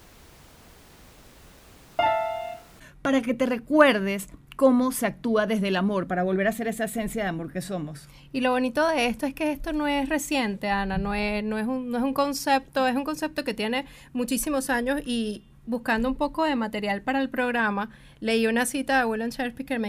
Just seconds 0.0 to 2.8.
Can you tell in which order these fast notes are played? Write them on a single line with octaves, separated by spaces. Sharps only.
F5 A5 E5